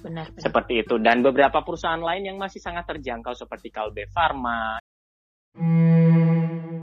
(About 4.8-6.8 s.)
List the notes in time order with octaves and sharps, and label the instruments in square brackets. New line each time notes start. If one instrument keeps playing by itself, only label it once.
[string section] E3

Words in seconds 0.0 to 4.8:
benar, benar. Seperti itu. Dan beberapa perusahaan lain yang masih sangat terjangkau seperti Kalbe Farma,